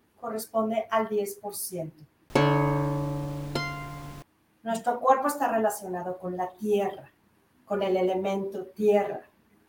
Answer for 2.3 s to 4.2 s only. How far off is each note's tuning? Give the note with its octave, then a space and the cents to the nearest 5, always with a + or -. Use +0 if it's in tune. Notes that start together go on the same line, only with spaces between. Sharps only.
D3 -25 D#4 +20 C#5 +0
F5 +0 C6 -5